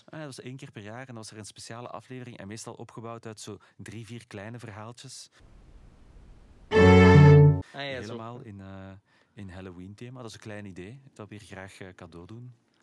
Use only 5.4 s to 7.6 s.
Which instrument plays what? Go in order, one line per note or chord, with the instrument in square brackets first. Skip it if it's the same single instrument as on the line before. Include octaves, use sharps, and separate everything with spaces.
[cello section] F#2 A4
[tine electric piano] D3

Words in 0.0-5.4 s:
Eh, ah, dat was één keer per jaar en dan was er een speciale aflevering. En meestal opgebouwd uit zo drie, vier kleine verhaaltjes.